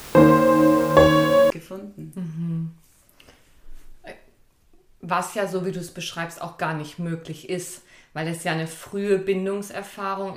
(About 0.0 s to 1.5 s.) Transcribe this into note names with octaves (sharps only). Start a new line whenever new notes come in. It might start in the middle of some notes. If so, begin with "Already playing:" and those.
D#3 A#3 C#4 C5
C#5